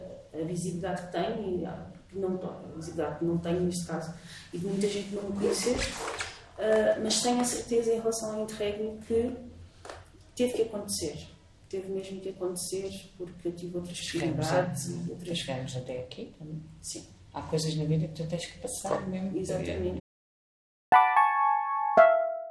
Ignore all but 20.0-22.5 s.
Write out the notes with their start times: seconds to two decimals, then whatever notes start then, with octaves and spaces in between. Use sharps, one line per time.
20.92 F#5 A5 B5 D6
21.16 G#5 A5 C#6
21.97 E5 F5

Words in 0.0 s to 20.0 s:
a, a visibilidade que tenho, e que não, a visibilidade que não tenho neste caso, e de muita gente não me conhecer. Ah, mas tenho a certeza em relação ao interregno que teve que acontecer. Teve mesmo que acontecer porque eu tive outras prioridades outras. chegamos até aqui também. Sim, Há coisas na vida que tu tens que passar mesmo Exatamente.